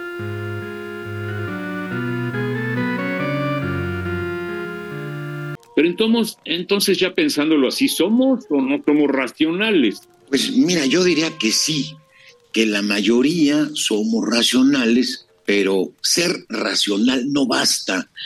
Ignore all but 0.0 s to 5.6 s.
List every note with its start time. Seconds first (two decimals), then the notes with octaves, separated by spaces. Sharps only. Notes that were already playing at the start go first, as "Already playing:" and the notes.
Already playing: F4
0.19 G#2
0.62 G#3
1.05 G#2
1.28 F#4
1.39 F4
1.48 F#3 D4
1.91 B2 F4
2.33 B2 G#3 G#4
2.55 A3 A4
2.76 F#3 B3 B4
2.98 C#4 C#5
3.19 C#3 D4 D5
3.62 F#2 F4
4.05 F3 F4
4.48 G#3
4.91 D3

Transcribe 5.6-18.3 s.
Pero entonces, entonces ya pensándolo así, ¿somos o no somos racionales? Pues mira, yo diría que sí, que la mayoría somos racionales, pero ser racional no basta